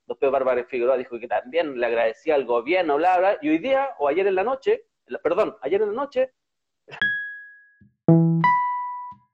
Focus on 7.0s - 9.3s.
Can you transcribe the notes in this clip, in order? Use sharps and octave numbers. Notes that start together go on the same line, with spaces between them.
G#6
E3
B5